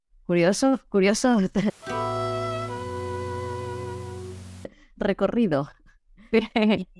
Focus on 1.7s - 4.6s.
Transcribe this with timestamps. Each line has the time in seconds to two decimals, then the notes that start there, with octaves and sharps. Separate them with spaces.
1.86 A1 B3 F#4 G4 E5
2.75 F#2 A#2 B4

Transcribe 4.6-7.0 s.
recorrido.